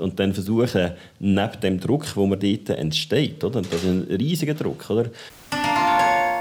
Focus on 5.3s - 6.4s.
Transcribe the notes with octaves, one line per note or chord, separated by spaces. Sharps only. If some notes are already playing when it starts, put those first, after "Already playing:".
D4
A#3
F4
C#5
C#5